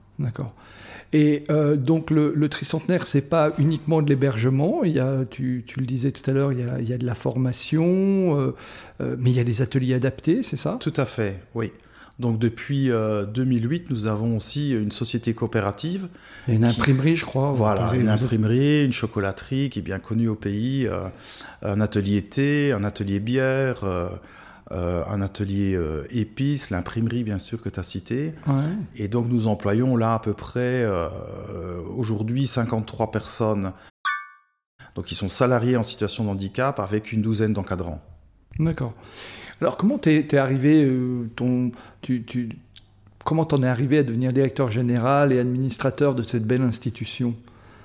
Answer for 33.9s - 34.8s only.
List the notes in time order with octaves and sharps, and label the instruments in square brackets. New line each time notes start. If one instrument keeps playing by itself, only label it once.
[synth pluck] C#6 D6 F#6 G6 A6 C#7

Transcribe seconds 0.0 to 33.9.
d'accord. Et euh, donc le, le tricentenaire, c'est pas uniquement de l'hébergement. Il y a, tu, tu, le disais tout à l'heure, il, il, y a de la formation, euh, euh, mais il y a des ateliers adaptés, c'est ça? Tout à fait, oui. Donc depuis 2008, nous avons aussi une société coopérative. Et une imprimerie, je crois. Voilà, une imprimerie, une chocolaterie qui est bien connue au pays, un atelier thé, un atelier bière, euh, un atelier euh, épices, l'imprimerie bien sûr que tu as cité. Et donc nous employons là à peu près euh, aujourd'hui 53 personnes